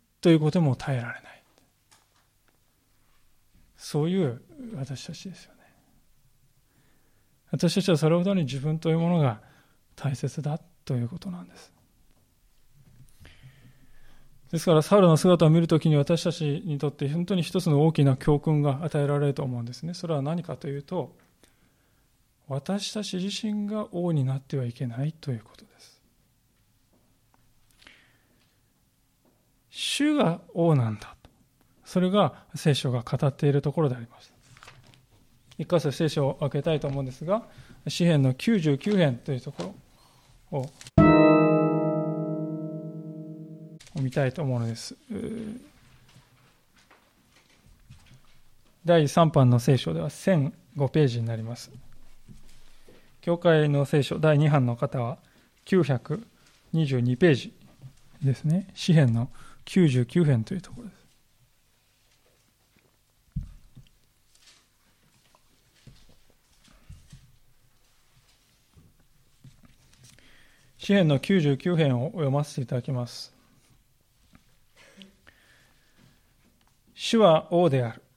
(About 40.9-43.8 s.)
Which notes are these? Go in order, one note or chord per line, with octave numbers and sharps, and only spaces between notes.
D#3 E3 G#3 D#4 F4 E5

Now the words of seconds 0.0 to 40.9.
ということも耐えられない。そういう私たちですよね。私たちはそれほどに自分というものが大切だということなんです。ですから、サウルの姿を見るときに私たちにとって本当に一つの大きな教訓が与えられると思うんですね。それは何かというと、私たち自身が王になってはいけないということです。主が王なんだと。それが聖書が語っているところであります。一箇所聖書を開けたいと思うんですが、詩篇の99編というとこ ろを